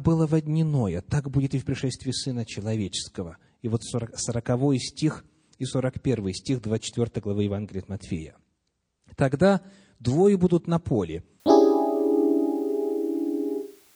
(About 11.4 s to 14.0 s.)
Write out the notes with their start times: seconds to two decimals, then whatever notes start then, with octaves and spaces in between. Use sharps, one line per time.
11.46 C#4 D4 E4 G4 G#4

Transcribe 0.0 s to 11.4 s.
было в дни Ноя, так будет и в пришествии Сына Человеческого– и вот 40, 40 стих и 41 стих 24 главы Евангелия от Матфея. Тогда двое будут на поле,